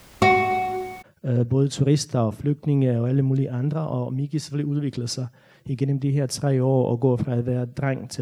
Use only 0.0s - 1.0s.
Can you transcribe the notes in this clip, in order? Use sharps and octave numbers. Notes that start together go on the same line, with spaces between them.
F#4